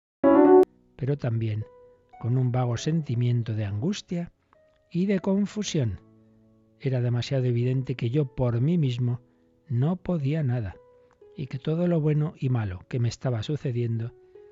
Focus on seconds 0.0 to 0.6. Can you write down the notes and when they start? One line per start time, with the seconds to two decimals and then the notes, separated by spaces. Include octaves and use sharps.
0.24 C#4 E4
0.34 D4 F#4
0.45 D4 F#4